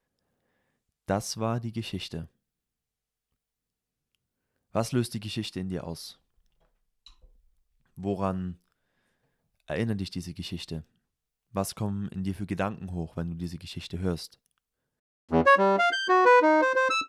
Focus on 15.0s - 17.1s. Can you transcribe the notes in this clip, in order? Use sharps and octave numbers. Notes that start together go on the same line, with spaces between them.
E2
C#5
G3
F5
G6
F#4
B4
D#4
C5
C5
E6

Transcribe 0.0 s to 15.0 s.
Das war die Geschichte. Was löst die Geschichte in dir aus? Woran erinnert dich diese Geschichte? Was kommen in dir für Gedanken hoch, wenn du diese Geschichte hörst?